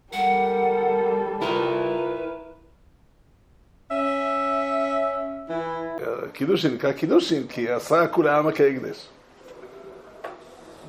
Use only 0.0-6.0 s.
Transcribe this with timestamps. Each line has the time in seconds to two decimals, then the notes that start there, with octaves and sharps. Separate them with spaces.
0.13 G3 A4 A#4 F#5
1.42 E4 F4 A#4 B4
3.91 C#4 E5
5.49 E3 E4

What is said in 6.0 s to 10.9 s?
קידושין נקרא קידושין, כי עשה כולי עלמא כהקדש.